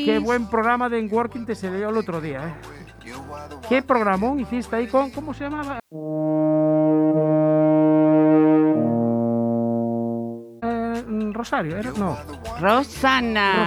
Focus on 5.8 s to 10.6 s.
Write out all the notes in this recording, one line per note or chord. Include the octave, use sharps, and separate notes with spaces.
D#3
D#3
A#2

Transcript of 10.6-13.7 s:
Eh, Rosario, ¿era? No. Rosana.